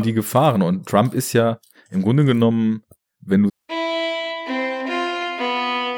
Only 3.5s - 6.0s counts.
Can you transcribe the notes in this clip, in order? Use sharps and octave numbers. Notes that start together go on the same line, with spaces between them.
E4
C4
F4
B3